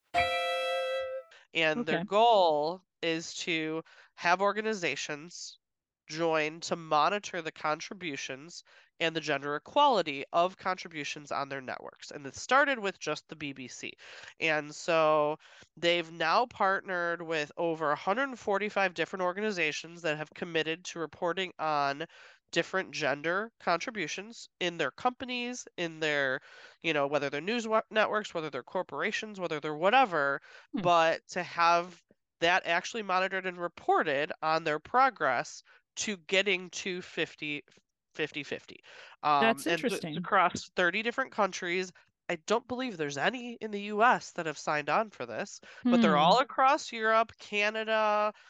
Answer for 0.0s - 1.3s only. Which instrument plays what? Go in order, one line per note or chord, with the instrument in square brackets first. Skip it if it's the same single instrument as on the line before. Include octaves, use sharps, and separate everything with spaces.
[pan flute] C5 [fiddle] E5 [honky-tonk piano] F5 D7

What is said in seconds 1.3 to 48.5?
And their goal is to have organizations join to monitor the contributions and the gender equality of contributions on their networks. And it started with just the BBC. And so they've now partnered with over 145 different organizations that have committed to reporting on different gender contributions in their companies, in their, you know, whether they're news networks, whether they're corporations, whether they're whatever, Hmm. but to have that actually monitored and reported on their progress to getting to 50 50 50 um That's th- interesting. across 30 different countries I don't believe there's any in the US that have signed on for this but they're Hmm. all across Europe Canada